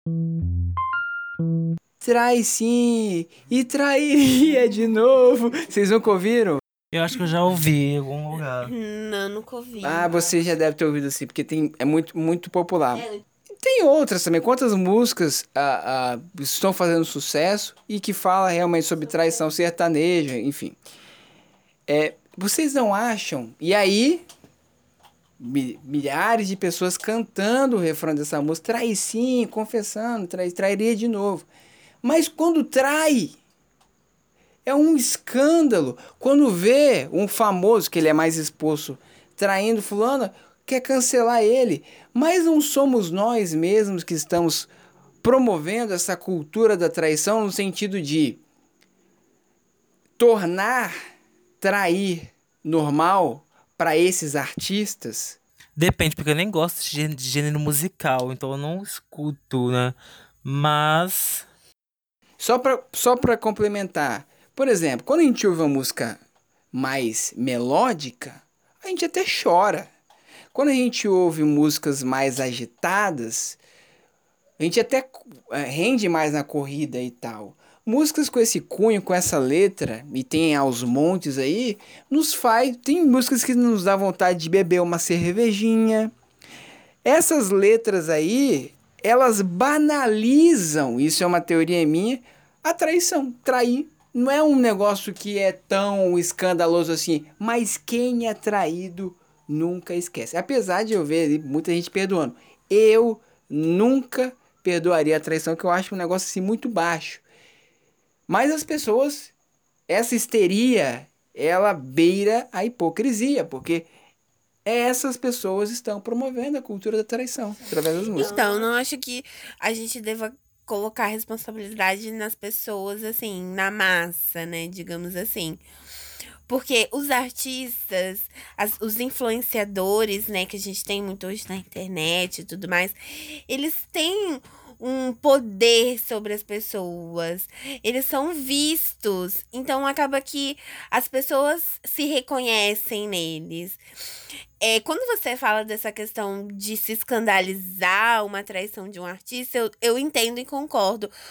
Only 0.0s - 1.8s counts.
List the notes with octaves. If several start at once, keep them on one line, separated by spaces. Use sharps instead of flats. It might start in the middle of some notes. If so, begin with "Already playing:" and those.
E3
F2
C6
F6
E3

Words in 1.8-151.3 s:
Trai sim! E traía de novo! Vocês nunca ouviram? Eu acho que eu já ouvi em algum lugar. Não, nunca ouvi. Ah, você já deve ter ouvido assim, porque tem, é muito, muito popular. É. Tem outras também. Quantas músicas ah, ah, estão fazendo sucesso e que fala realmente sobre traição sertaneja, enfim. É, vocês não acham? E aí, milhares de pessoas cantando o refrão dessa música, trai sim, confessando, trai, trairia de novo. Mas quando trai, é um escândalo. Quando vê um famoso, que ele é mais exposto, traindo fulano, quer cancelar ele. Mas não somos nós mesmos que estamos promovendo essa cultura da traição no sentido de tornar trair normal para esses artistas. Depende, porque eu nem gosto de gê- de gênero musical, então eu não escuto, né? Mas. Só para só pra complementar, por exemplo, quando a gente ouve uma música mais melódica, a gente até chora. Quando a gente ouve músicas mais agitadas, a gente até eh, rende mais na corrida e tal. Músicas com esse cunho, com essa letra, e tem aos montes aí, nos faz. Tem músicas que nos dá vontade de beber uma cervejinha. Essas letras aí, elas banalizam, isso é uma teoria minha, a traição. Trair não é um negócio que é tão escandaloso assim, mas quem é traído nunca esquece. Apesar de eu ver muita gente perdoando, eu nunca perdoaria a traição, que eu acho um negócio assim muito baixo. Mas as pessoas, essa histeria, ela beira a hipocrisia, porque essas pessoas estão promovendo a cultura da traição através das músicas. Então, não acho que a gente deva colocar responsabilidade nas pessoas, assim, na massa, né? Digamos assim. Porque os artistas, as- os influenciadores, né, que a gente tem muito hoje na internet e tudo mais, eles têm um poder sobre as pessoas. Eles são vistos. Então acaba que as pessoas se reconhecem neles. É, quando você fala dessa questão de se escandalizar uma traição de um artista, eu, eu entendo e concordo.